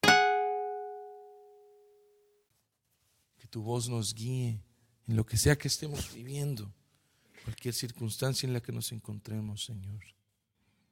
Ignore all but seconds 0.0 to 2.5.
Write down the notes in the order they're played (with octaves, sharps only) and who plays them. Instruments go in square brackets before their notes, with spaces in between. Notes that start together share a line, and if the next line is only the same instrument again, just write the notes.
[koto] G#4 F#5